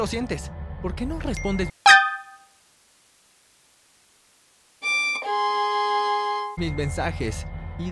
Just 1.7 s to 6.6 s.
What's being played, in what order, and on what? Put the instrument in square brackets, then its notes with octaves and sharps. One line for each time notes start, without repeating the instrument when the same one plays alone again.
[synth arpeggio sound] G5 D#6 G6 A6
[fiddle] D6
G#4 C6